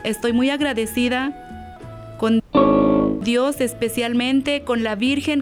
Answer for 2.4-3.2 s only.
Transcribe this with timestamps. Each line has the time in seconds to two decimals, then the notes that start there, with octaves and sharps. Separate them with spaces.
2.55 G#1 D4 C#5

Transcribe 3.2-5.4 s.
Dios especialmente, con la Virgen